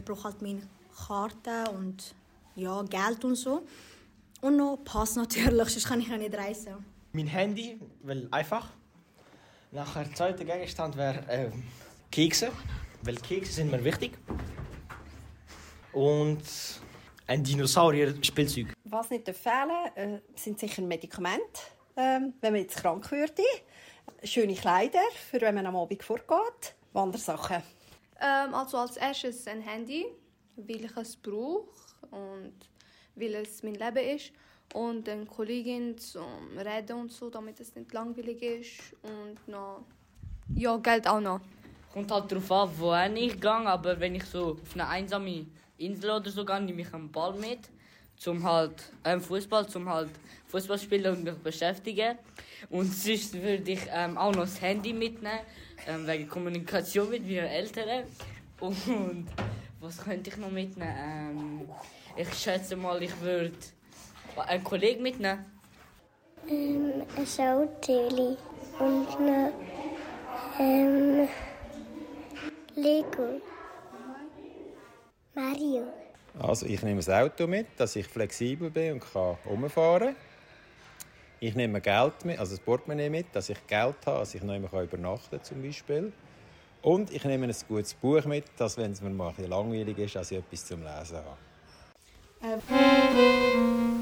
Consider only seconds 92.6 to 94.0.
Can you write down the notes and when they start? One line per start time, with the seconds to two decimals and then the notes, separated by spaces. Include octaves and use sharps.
92.70 C4 C#4 C5
93.15 B3 B4 C5
93.52 A#3